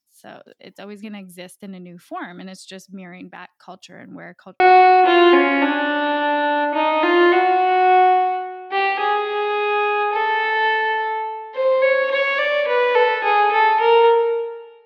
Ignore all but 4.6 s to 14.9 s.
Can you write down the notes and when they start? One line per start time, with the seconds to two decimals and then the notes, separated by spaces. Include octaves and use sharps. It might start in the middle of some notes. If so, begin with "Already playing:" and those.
Already playing: F#4
5.06 F4
5.33 C#4
5.62 D4
6.74 D#4
7.03 F4
7.31 F#4
8.72 G4
9.01 G#4
10.13 A4
11.55 C5
11.82 C#5
12.11 C#5
12.39 D5
12.68 B4
12.95 A4
13.24 G#4
13.52 A4
13.80 A#4